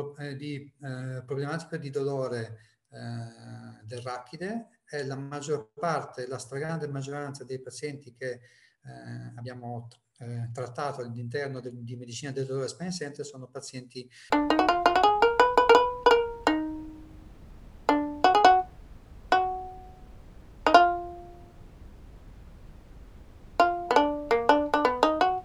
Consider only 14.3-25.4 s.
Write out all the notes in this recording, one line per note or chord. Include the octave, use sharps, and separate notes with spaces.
D4
D#4
F#4
F4
F4
F#4
G#4
A#4
B4
B4
A#4
B4
B4
A#4
D#4
D4
F#4
G#4
F#4
F#4
D#4
F4
F4
B3
D4
A#3
D4
D4
B3
D#4
F#4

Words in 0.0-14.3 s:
eh, di eh, problematiche di dolore eh, del rachide e la maggior parte, la stragrande maggioranza dei pazienti che eh, abbiamo eh, trattato all'interno di medicina del dolore spine center sono pazienti